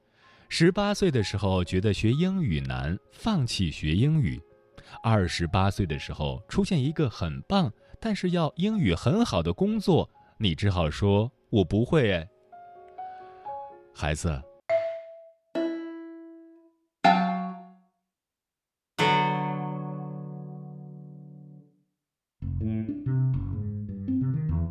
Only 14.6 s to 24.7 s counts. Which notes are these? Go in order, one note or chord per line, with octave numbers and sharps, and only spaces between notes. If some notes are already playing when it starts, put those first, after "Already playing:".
E5
E4
F#3 F5 G5 A5
D3 F#3 B3 F#5
F1
A2
D4
C3
F#1
G#2
G2
C4
C3
D#3
E2